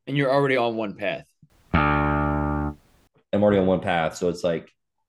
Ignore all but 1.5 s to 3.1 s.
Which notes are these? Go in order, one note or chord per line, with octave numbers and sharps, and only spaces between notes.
D2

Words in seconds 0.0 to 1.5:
And you're already on one path.